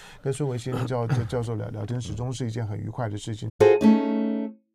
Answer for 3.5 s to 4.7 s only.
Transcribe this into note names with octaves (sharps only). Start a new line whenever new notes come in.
F4 F#4 G#4 A4 C5
A3 C#4 D#4